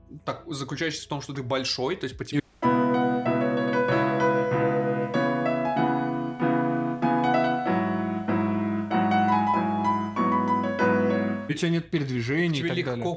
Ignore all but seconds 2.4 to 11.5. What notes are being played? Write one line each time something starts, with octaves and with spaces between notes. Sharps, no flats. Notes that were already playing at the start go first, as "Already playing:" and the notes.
C#2 B2 B3 E4 B5
F#5
C#2 B2 B3 E4 E5
C#5
C#5
C#5
B4
C#2 B2 B3 E4 C#5
B4
C#2 B2 B3 E4
C#3 E3 B3 C#5
E5
G#5
C#3 E3 B3 F#5
C#3 E3 B3
C#3 E3 B3 G#5
F#5
E5
F#5
G#2 F#3 E4
G#2 F#3 E4
G#2 F#3 E4 F#5
F#5
B5
G#5
B5
G#2 F#3 E4 G#5
B5
G#2 F#3 B3 E4 C#6
B5
B5
C#5
G#2 F#3 B3 E4 B4
C#5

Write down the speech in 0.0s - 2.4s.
так, заключающийся в том, что ты большой, то есть по тебе...